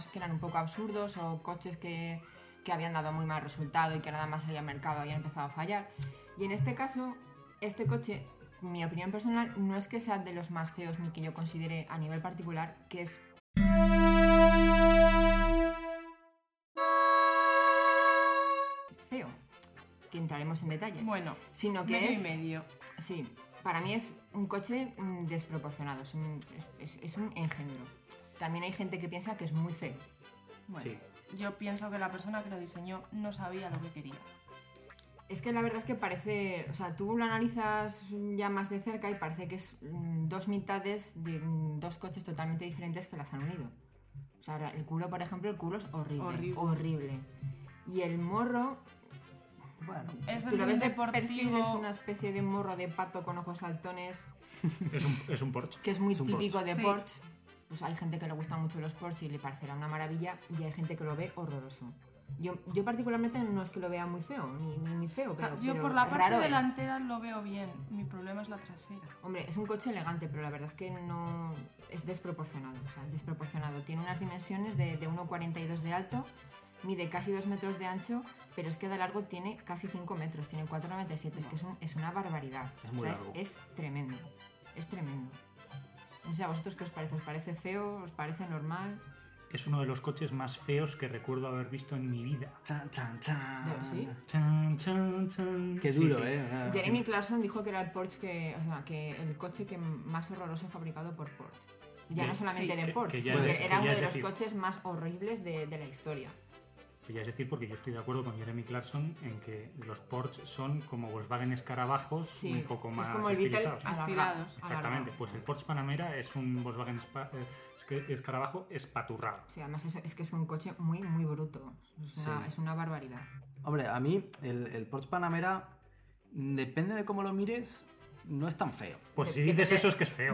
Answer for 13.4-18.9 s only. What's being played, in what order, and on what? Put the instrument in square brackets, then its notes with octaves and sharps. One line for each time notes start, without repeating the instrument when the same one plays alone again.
[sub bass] D1 [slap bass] G3 [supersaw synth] E4
[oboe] E4 [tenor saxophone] C#5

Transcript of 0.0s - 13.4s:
eran un poco absurdos o coches que, que habían dado muy mal resultado y que nada más salía al mercado habían empezado a fallar. Y en este caso, este coche, mi opinión personal, no es que sea de los más feos ni que yo considere a nivel particular que es